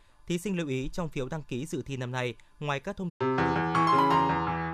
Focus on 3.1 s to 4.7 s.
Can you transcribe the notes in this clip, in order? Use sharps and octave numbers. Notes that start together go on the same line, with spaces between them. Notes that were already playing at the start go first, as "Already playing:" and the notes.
C3
E2
E2
E3 C#6
C6
C#3
B5
E2 A#5 C6
E2
E3